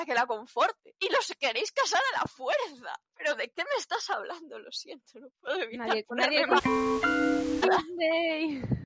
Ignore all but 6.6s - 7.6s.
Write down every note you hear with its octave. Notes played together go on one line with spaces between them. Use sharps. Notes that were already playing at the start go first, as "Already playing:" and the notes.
C4 A4 B5 C#6
C#4 D#4 B4 F5 F6 F#6